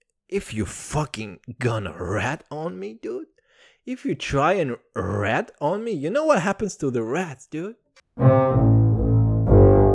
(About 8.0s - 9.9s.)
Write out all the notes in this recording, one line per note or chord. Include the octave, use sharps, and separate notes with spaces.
C3
A1
A1
G1